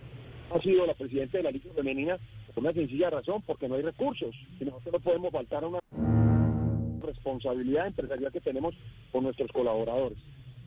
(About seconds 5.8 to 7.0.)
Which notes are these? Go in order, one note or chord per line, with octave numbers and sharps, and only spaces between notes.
A1 D#2 A2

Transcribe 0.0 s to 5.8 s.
ha sido la presidenta de la Liga Femenina por una sencilla razón, porque no hay recursos y nosotros no podemos faltar a una